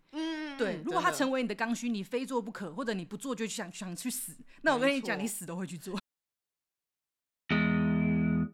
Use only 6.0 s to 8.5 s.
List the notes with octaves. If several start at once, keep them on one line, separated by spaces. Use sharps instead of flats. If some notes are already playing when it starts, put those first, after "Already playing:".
E2 G#3